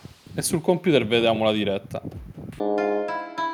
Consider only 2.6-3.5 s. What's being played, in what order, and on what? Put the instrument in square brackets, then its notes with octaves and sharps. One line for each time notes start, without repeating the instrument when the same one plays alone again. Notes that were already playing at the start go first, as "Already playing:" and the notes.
Already playing: [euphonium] G#2 [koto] D4
[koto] F4
E4
E4